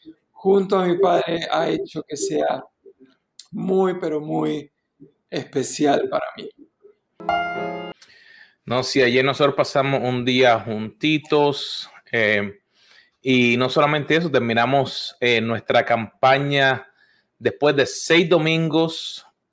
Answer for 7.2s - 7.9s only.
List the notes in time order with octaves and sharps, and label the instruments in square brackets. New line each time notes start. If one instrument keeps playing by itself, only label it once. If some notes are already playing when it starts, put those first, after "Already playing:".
Already playing: [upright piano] F3 G#3 E4
[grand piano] F5
[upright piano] F3 G#3 E4 G#4 C#5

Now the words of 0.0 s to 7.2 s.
junto a mi padre, ha hecho que sea muy, pero muy especial para mí.